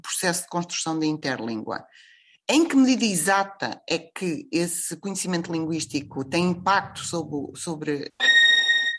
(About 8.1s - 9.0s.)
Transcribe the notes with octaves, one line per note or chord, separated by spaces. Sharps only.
A#6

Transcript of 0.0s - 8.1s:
processo de construção da interlíngua. Em que medida exata é que esse conhecimento linguístico tem impacto sobre, sobre